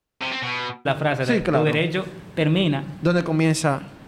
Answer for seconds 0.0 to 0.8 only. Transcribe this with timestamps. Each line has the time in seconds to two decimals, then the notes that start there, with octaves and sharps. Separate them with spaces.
0.22 C3
0.32 C4
0.42 B2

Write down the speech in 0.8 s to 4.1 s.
la frase de Sí, claro. tu derecho termina, ¿Dónde comienza